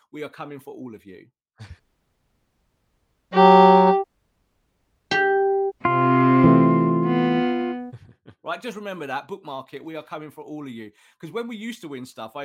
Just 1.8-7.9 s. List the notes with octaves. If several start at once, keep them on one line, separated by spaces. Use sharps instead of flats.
F#3 G4
G4
C3 C4 F4
E3 A3
B3